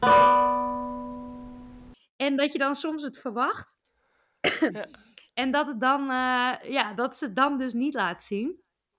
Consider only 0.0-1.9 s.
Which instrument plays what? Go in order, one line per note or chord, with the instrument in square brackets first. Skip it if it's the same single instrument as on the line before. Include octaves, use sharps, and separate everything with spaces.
[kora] B3 D5